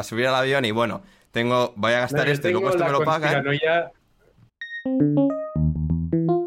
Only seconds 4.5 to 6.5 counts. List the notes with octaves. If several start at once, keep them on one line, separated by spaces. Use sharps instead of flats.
A#6
C4
D3
C#4
D#5
D#2
D#2
E2
E3
F4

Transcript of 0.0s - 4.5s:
subir al avión y bueno, tengo, voy a gastar esto y luego esto me lo pagan